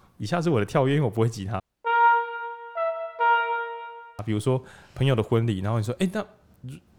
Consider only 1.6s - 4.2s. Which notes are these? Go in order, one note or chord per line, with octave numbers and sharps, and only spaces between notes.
A#4
E5
A#4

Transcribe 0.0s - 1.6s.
以下是我的跳跃，因为我不会吉他。